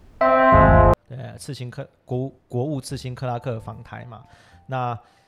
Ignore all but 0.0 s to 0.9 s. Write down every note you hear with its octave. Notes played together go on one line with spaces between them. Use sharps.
C4 E5
D1 G1 D#2 F3 G#3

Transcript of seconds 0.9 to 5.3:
对，刺青克国务国务刺青克拉克访台嘛，那。